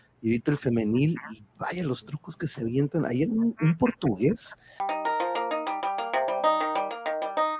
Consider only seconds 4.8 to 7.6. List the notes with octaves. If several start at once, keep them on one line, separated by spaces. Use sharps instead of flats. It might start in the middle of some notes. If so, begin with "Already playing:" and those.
Already playing: G3
D#4
A#4
F3
A#3
D#4
G3
G3
A#3
C3
G3
D#4
D#3
G3
A#3
D#3
G3
D#4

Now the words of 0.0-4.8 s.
y ahorita el femenil, y vaya los trucos que se avientan. Ayer un, un portugués